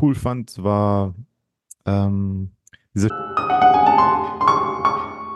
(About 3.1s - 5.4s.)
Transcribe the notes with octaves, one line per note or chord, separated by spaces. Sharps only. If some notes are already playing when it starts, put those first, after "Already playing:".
Already playing: E6 F#6
D#6
F#5
F#5
G#5
A5
C6
C6
C#6
C#6